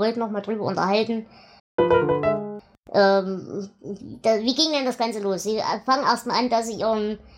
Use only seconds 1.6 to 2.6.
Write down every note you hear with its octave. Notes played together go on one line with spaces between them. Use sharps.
F3 B4
B4
A#4
D3
B4
G#3 E5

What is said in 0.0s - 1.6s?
wollt, nochmal drüber unterhalten.